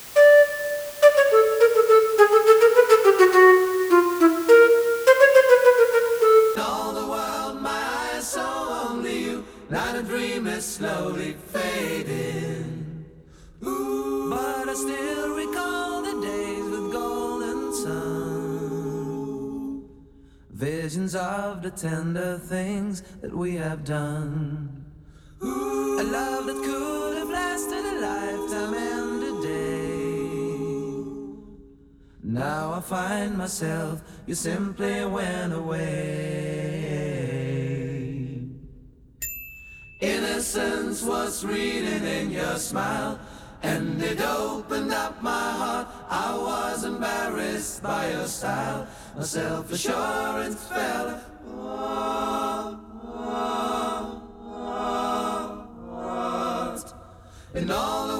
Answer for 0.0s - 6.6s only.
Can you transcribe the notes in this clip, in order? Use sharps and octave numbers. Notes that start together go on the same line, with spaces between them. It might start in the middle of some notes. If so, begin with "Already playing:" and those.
D5
D5
C#5
A4
A#4
A4
A4
G#4
A4
A4
A#4
B4
A4
G4
F#4
F#4
F4
E4
A#4
C5
C#5
C5
B4
B4
A#4
A#4
A4